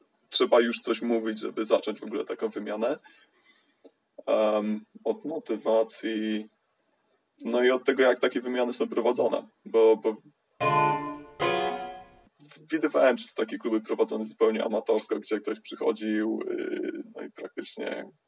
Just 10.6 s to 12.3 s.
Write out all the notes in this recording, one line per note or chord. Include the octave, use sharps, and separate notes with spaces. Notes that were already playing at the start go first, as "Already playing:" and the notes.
D3 G#3 D4 F4
F#3 B3 F4 G#4